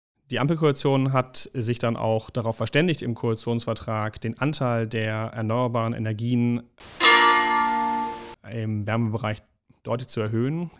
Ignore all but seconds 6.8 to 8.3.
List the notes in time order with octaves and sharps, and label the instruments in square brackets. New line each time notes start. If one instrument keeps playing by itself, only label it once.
[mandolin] A#3 C4 D4 F4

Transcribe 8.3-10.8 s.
im Wärmebereich deutlich zu erhöhen.